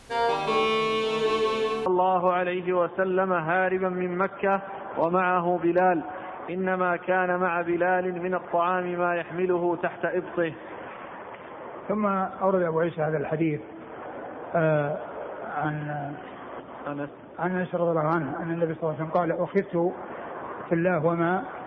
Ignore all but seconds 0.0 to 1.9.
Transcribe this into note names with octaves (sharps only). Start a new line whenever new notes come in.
C3 A#3
D#3 G3
D2 A3
D#3
C3
D#3
D2
C3
D3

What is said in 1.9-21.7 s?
الله عليه وسلم هاربا من مكة ومعه بلال. إنما كان مع بلال من الطعام ما يحمله تحت إبطه. ثم أورد أبو عيسى هذا الحديث آه عن أنس. عن أنس رضي الله عنه أن النبي صلى الله عليه وسلم قال أخذت في الله وما